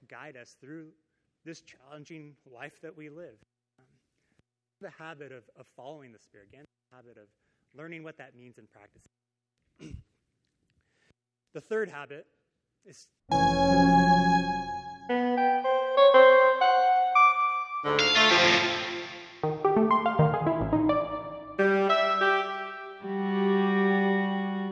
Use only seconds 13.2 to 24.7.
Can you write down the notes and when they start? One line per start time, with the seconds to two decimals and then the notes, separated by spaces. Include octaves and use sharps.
13.31 F1 E3 C#4 G#5
13.71 F3 F#3
15.09 B3
15.37 G5
15.64 C5
15.97 C#5
16.14 C5
16.61 F#5
17.15 D6
17.84 D2 G#2 D3
17.99 F5
18.15 A3 F4
18.31 F3 G4 F5
18.43 F2 A2
19.43 D#3
19.65 G4
19.76 A3
19.91 C6
20.06 F5
20.19 D#3
20.34 G#4
20.46 E4
20.61 A1
20.73 D#4
20.89 D5
21.59 G3
21.89 E5
22.20 G4
23.04 G3 F#4 G4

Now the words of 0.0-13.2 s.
guide us through this challenging life that we live. Um, the habit of, of following the Spirit, again, the habit of learning what that means and practicing. the third habit is